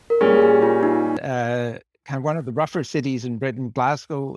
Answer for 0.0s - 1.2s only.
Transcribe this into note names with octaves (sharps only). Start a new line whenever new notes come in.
A#4
A#2 G3 C#4 G#4
G4
F4
D#4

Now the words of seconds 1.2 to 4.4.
uh, kind of one of the rougher cities in Britain, Glasgow